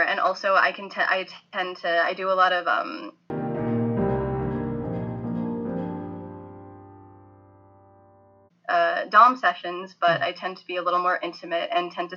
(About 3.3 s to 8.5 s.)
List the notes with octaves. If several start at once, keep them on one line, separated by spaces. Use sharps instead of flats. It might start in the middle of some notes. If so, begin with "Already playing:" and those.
Already playing: C3 D#3 G3 A#3 F4
A#2 A#3 D#4
C2 C3 G3 C4
G2 D#3 A#3
A#2 F3 C4 D#4
G2 F3 A#3
G2 F3 C4